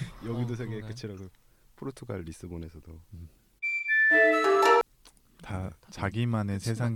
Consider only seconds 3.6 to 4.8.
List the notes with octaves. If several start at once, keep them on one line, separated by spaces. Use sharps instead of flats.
D7
A6
D#4 A4 E5
E6
C#3 G4 D6
A#4 F5 A5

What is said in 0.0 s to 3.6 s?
여기도 어, 세계의 그러네. 끝이라고 포르투갈 리스본에서도